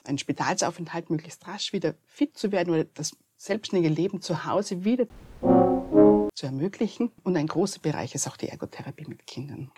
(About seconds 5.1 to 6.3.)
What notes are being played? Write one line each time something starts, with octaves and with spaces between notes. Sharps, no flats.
A#2 F#3 C4
C#3 G#3 D#4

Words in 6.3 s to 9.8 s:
zu ermöglichen. Und ein großer Bereich ist auch die Ergotherapie mit Kindern.